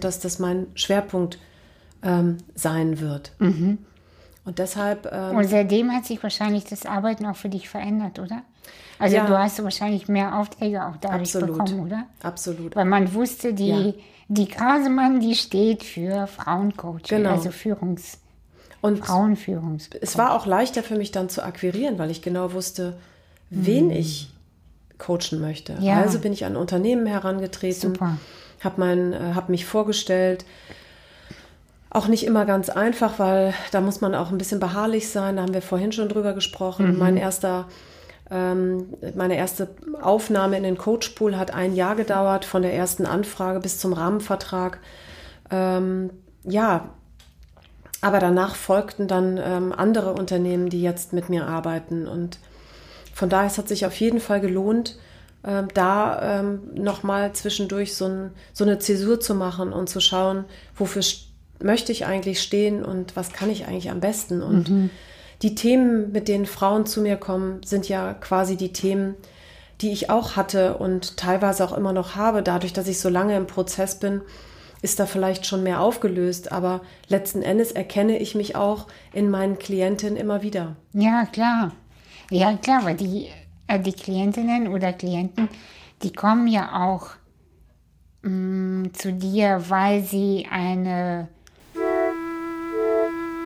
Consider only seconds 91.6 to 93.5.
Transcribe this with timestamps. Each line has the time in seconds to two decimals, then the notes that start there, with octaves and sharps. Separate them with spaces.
91.75 E4 F#4 A4 E5
92.69 F#4 A4 E5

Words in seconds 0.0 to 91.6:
dass das mein Schwerpunkt ähm, sein wird. Mhm. Und deshalb. Ähm, Und seitdem hat sich wahrscheinlich das Arbeiten auch für dich verändert, oder? Also Ja. du hast wahrscheinlich mehr Aufträge auch dadurch Absolut. bekommen, oder? absolut. Weil man wusste, die, Ja. die Grasemann, die steht für Frauencoaching, Genau. also Führungs, Und Frauenführungs. es war auch leichter für mich dann zu akquirieren, weil ich genau wusste, wen ich coachen möchte. Mhm. Ja. Also bin ich an Unternehmen herangetreten, habe äh, hab mich vorgestellt. Auch nicht immer ganz einfach, weil da muss man auch ein bisschen beharrlich sein. Da haben wir vorhin schon drüber gesprochen. Mein erster, ähm, meine erste Aufnahme in den Coachpool hat ein Jahr gedauert, von der ersten Anfrage bis zum Rahmenvertrag. Ähm, ja, aber danach folgten dann ähm, andere Unternehmen, die jetzt mit mir arbeiten. Und von daher, es hat sich auf jeden Fall gelohnt, ähm, da ähm, nochmal zwischendurch so, ein, so eine Zäsur zu machen und zu schauen, wofür st- möchte ich eigentlich stehen und was kann ich eigentlich am besten. Und die Themen, mit denen Frauen zu mir kommen, sind ja quasi die Themen, die ich auch hatte und teilweise auch immer noch habe. Dadurch, dass ich so lange im Prozess bin, ist da vielleicht schon mehr aufgelöst. Aber letzten Endes erkenne ich mich auch in meinen Klientinnen immer wieder. Ja, klar. Ja, klar, weil die, äh, die Klientinnen oder Klienten, die kommen ja auch mh, zu dir, weil sie eine